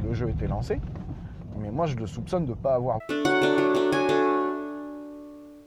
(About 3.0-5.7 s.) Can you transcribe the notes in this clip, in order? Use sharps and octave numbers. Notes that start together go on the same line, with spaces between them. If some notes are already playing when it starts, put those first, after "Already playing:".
Already playing: E5
A3 D4
F#3 F#5
A3 D4
F#3
A3 D4
F#3 G#5
A3 D4